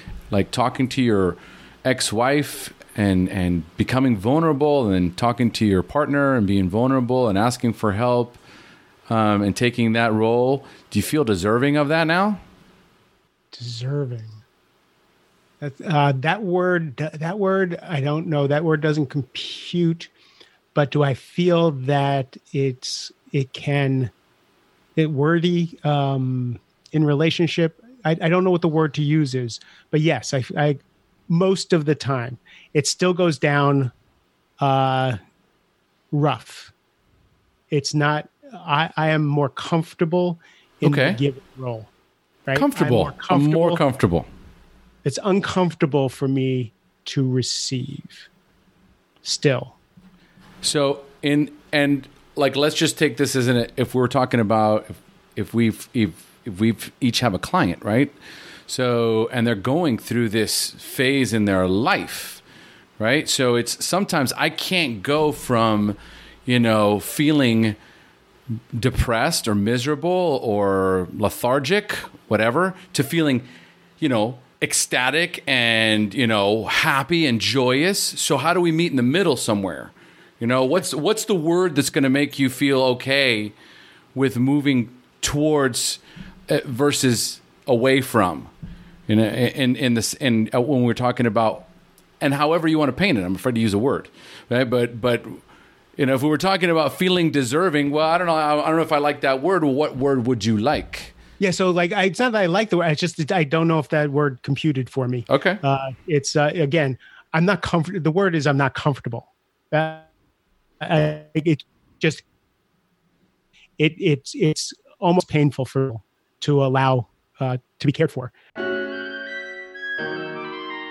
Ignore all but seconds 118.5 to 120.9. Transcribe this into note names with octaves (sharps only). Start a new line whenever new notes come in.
A3 C#4 F#4 F#6
G6
B6
G#6
D#3 F#3 A#3 D#4 G6
E6
D6
B5
C6
A#5